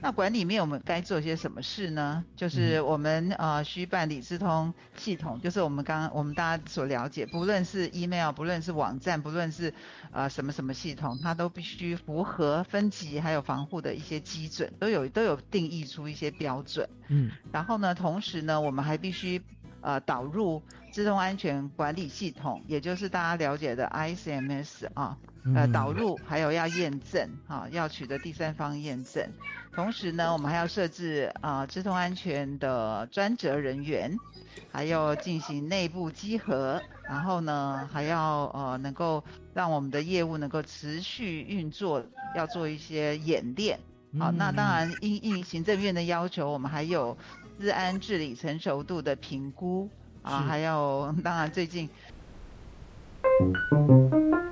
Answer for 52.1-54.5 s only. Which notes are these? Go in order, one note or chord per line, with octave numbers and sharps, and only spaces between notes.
C5
F#2
F#6
D3
C3
D#4
F4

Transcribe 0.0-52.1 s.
那管理面我们该做些什么事呢？就是我们呃需办理智通系统，就是我们刚刚我们大家所了解，不论是 email，不论是网站，不论是 呃什么什么系统，它都必须符合分级还有防护的一些基准，都有都有定义出一些标准。嗯。然后呢，同时呢，我们还必须呃导入 自动安全管理系统，也就是大家了解的 ICMS 啊。呃，导入还有要验证，哈，要取得第三方验证。同时呢，我们还要设置啊，智通安全的专责人员，还要进行内部稽核，然后呢，还要呃，能够让我们的业务能够持续运作，要做一些演练。好，那当然应应行政院的要求，我们还有治安治理成熟度的评估啊，还有当然最近。